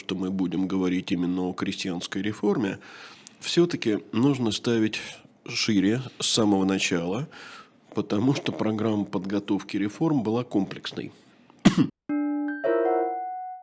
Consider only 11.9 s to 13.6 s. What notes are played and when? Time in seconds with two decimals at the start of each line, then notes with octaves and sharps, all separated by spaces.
12.09 D4
12.48 G6
12.64 E4 F4 A#4 C5 C#5 E5
12.85 F#5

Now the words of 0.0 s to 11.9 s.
что мы будем говорить именно о крестьянской реформе, все-таки нужно ставить шире с самого начала, потому что программа подготовки реформ была комплексной.